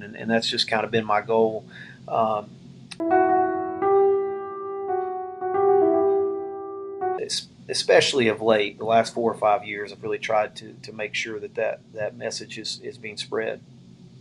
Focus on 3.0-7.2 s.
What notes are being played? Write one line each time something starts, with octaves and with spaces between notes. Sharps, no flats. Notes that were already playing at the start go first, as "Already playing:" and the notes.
Already playing: E4
F#4
F#4
G4
F#4
F#4
G4
F#4
E4
G4
F#4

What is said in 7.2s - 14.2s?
especially of late, the last four or five years. I've really tried to, to make sure that that, that message is, is being spread.